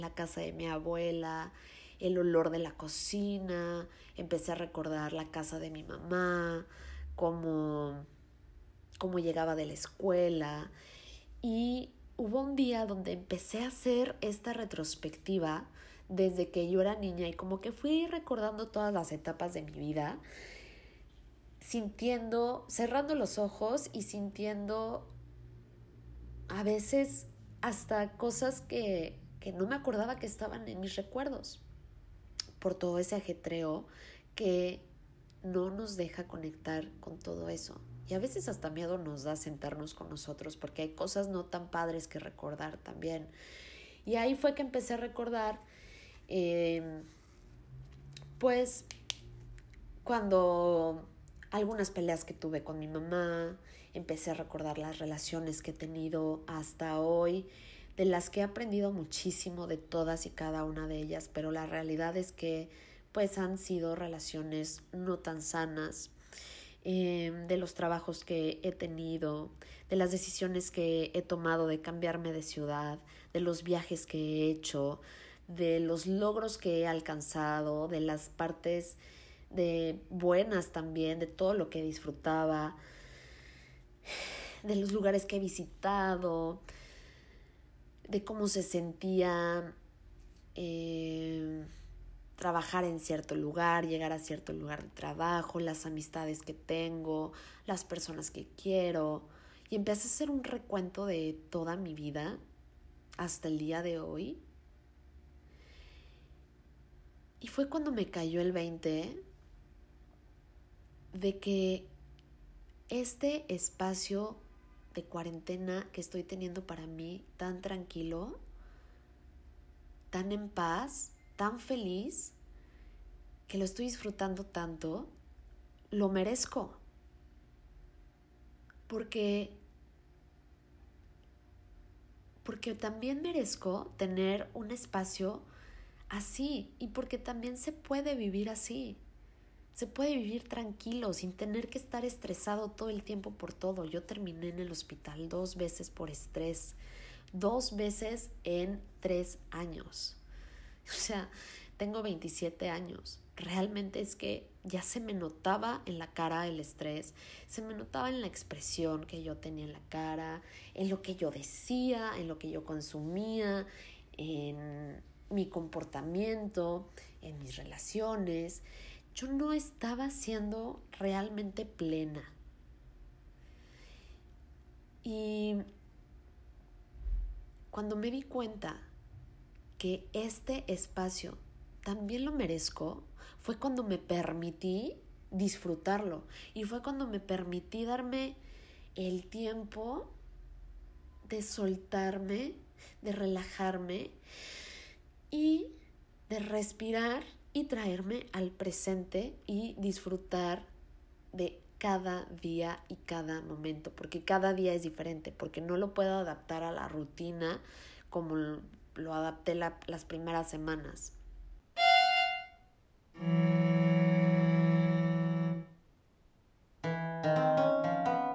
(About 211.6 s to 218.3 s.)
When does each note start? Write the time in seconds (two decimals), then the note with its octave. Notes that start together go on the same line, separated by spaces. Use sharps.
211.77 F5 F#5
213.18 E3 F#3
216.84 E3
217.23 D#3
217.36 C4
217.57 C#4
217.84 F3
218.05 B3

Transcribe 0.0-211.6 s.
la casa de mi abuela, el olor de la cocina, empecé a recordar la casa de mi mamá, cómo, cómo llegaba de la escuela. Y hubo un día donde empecé a hacer esta retrospectiva desde que yo era niña y como que fui recordando todas las etapas de mi vida, sintiendo, cerrando los ojos y sintiendo a veces hasta cosas que, que no me acordaba que estaban en mis recuerdos por todo ese ajetreo que no nos deja conectar con todo eso. Y a veces hasta miedo nos da sentarnos con nosotros porque hay cosas no tan padres que recordar también. Y ahí fue que empecé a recordar, em, pues, cuando algunas peleas que tuve con mi mamá, empecé a recordar las relaciones que he tenido hasta hoy, de las que he aprendido muchísimo de todas y cada una de ellas, pero la realidad es que pues han sido relaciones no tan sanas, Em, de los trabajos que he tenido, de las decisiones que he tomado de cambiarme de ciudad, de los viajes que he hecho, de los logros que he alcanzado, de las partes de buenas también, de todo lo que disfrutaba, de los lugares que he visitado, de cómo se sentía. Eh, trabajar en cierto lugar, llegar a cierto lugar de trabajo, las amistades que tengo, las personas que quiero. Y empecé a hacer un recuento de toda mi vida hasta el día de hoy. Y fue cuando me cayó el 20 de que este espacio de cuarentena que estoy teniendo para mí tan tranquilo, tan en paz, tan feliz, que lo estoy disfrutando tanto, lo merezco. Porque porque también merezco tener un espacio así y porque también se puede vivir así. Se puede vivir tranquilo, sin tener que estar estresado todo el tiempo por todo. Yo terminé en el hospital dos veces por estrés, dos veces en tres años. O sea, tengo 27 años. Realmente es que ya se me notaba en la cara el estrés, se me notaba en la expresión que yo tenía en la cara, en lo que yo decía, en lo que yo consumía, en mi comportamiento, en mis relaciones. Yo no estaba siendo realmente plena. Y cuando me di cuenta que este espacio también lo merezco fue cuando me permití disfrutarlo y fue cuando me permití darme el tiempo de soltarme, de relajarme y de respirar y traerme al presente y disfrutar de cada día y cada momento, porque cada día es diferente, porque no lo puedo adaptar a la rutina como lo adapté las primeras semanas.